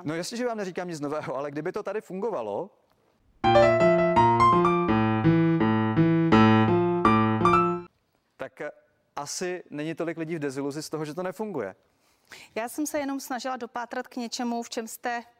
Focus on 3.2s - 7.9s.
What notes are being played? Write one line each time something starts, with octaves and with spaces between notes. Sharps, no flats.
A#2 G5
D5
E5
F3 E5
E5
A#2 A#5
C6
F3
D6
A2
E3
A2
E3
A2 E6
F3
A2 D6
F3 D6
E6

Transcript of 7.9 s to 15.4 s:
tak asi není tolik lidí v deziluzi z toho, že to nefunguje. Já jsem se jenom snažila dopátrat k něčemu, v čem jste